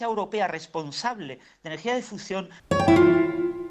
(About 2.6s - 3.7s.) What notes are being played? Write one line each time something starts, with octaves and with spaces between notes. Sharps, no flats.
C#5
G5
E4
F4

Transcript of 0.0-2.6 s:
europea responsable de energía de fusión